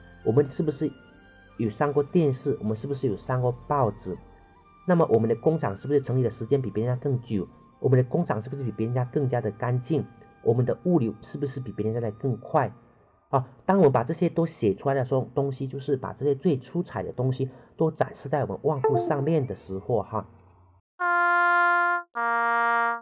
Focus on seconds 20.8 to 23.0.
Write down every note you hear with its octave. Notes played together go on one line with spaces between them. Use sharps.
F4
A#3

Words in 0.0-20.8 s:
我们是不是有上过电视？我们是不是有上过报纸？那么我们的工厂是不是成立的时间比别人家更久？我们的工厂是不是比别人家更加的干净？我们的物流是不是比别人家的更快？啊，当我们把这些都写出来的时候，东西就是把这些最出彩的东西都展示在我们旺铺上面的时候，哈，